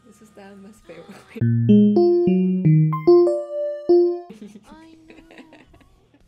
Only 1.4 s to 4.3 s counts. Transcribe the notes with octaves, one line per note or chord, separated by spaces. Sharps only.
A#2
G#3
F4
F#3
D#3
C6
F4
D5
F4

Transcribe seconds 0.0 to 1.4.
Eso estaba más feo.